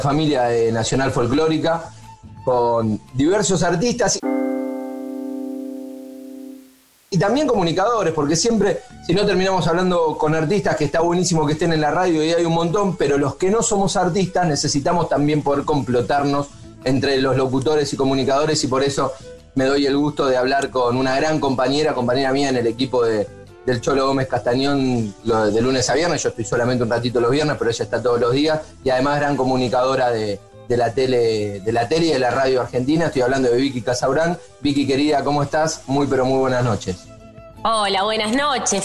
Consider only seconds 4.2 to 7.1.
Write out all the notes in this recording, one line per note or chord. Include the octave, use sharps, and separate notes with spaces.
C4 D4 G4 C5 E5 C7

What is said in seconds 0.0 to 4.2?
familia de Nacional Folclórica con diversos artistas